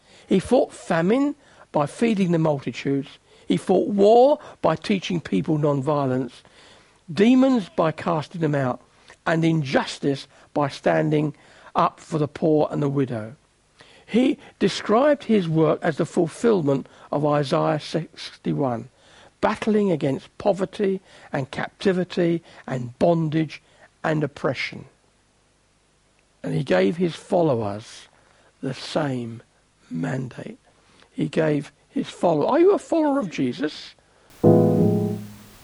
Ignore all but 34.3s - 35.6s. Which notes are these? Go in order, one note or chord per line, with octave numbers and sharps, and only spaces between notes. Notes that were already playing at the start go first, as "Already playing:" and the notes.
A2 E3 G#3 B3 F4
A2 F3 G#3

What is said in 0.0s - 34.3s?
He fought famine by feeding the multitudes. He fought war by teaching people non-violence, demons by casting them out, and injustice by standing up for the poor and the widow. He described his work as the fulfillment of Isaiah 61, battling against poverty and captivity and bondage and oppression. And he gave his followers the same mandate. He gave his follower. Are you a follower of Jesus